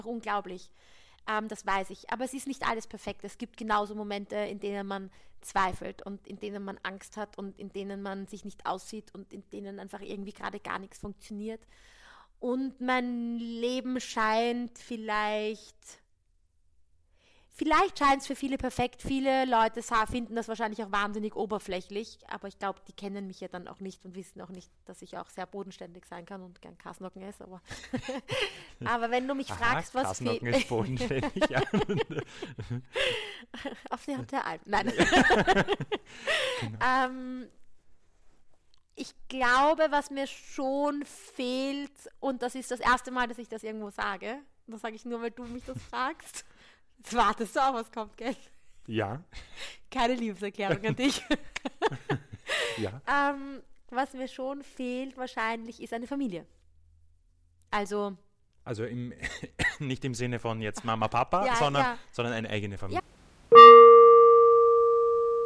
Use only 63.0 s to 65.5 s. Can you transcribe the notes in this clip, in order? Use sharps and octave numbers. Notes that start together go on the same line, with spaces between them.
A#4 D6